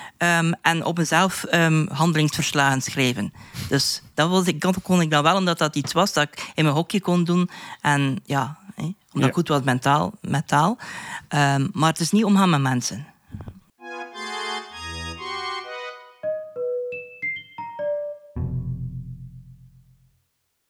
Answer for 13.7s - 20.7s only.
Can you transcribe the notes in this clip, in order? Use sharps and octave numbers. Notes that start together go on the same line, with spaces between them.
B3 F4 G#5
A3 F#4 G#4 C6 G6 A6
E2 A#5 D#6 G#6
F#4 G4 C6 C#6
B4 D#5 F#5
D#5
B4
E7
C7
G7
A#5
D5
F1 B2